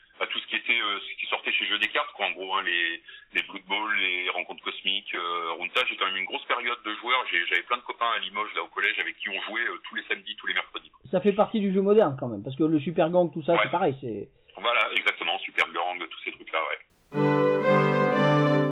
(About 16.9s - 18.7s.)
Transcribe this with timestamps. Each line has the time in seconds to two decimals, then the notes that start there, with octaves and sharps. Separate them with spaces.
17.13 D3 G3 D4 B4
17.62 D3 G3 B3 C5
18.12 D3 G3 C4 D5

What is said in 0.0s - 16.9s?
à tout ce qui était euh, ce qui sortait chez Jeux des cartes, quoi. En gros, hein, les les Blood Bowl, les rencontres cosmiques, euh, Runta. J'ai quand même une grosse période de joueurs. J'avais plein de copains à Limoges là au collège avec qui on jouait euh, tous les samedis, tous les mercredis. quoi. Ça fait partie du jeu moderne quand même, parce que le Super Gang, tout ça, Ouais. c'est pareil, c'est Voilà, exactement, Super Gang, tous ces trucs-là, ouais.